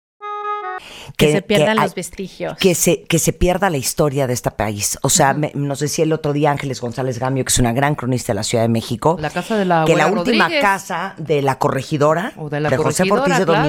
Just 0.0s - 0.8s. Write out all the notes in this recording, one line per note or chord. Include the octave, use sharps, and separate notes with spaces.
G#4
G#4
F#4